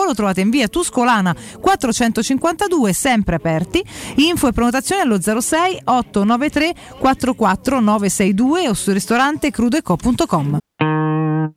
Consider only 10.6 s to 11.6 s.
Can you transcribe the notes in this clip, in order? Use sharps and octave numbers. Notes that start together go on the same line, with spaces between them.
D#3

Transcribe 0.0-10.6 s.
lo trovate in via Tuscolana 452, sempre aperti. Info e prenotazione allo 06 893 44 962 o sul ristorante crudoeco.com.